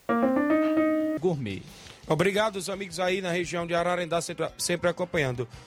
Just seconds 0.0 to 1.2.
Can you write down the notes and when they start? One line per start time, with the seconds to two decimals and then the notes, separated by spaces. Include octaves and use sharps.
0.09 A#3
0.22 C4
0.36 D4
0.50 D#4
0.77 D#4